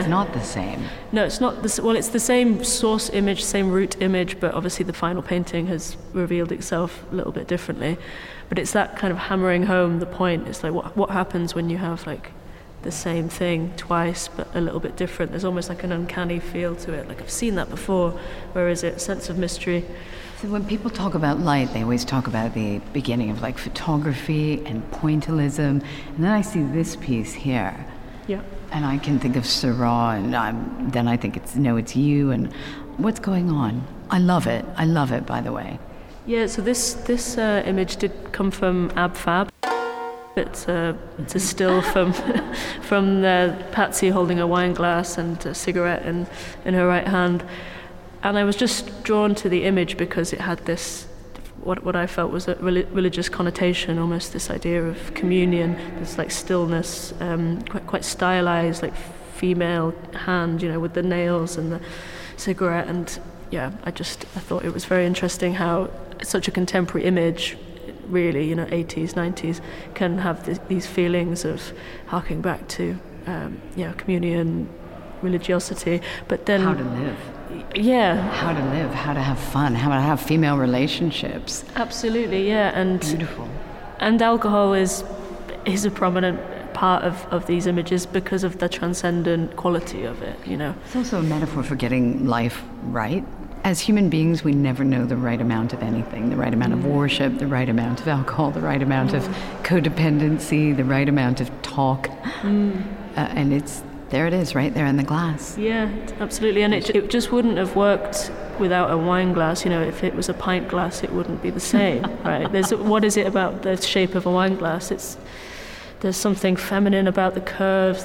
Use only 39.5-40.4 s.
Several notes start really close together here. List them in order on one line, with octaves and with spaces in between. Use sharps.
B3 F4 A#4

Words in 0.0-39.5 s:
but it's not the same. No, it's not this. Well, it's the same source image, same root image, but obviously the final painting has revealed itself a little bit differently. But it's that kind of hammering home the point. It's like what what happens when you have like the same thing twice, but a little bit different. There's almost like an uncanny feel to it. Like I've seen that before. Where is it? Sense of mystery. So when people talk about light, they always talk about the beginning of like photography and pointillism, and then I see this piece here. Yeah. And I can think of Seurat, and um, then I think it's No, It's You, and what's going on? I love it. I love it, by the way. Yeah, so this this uh, image did come from Ab Fab.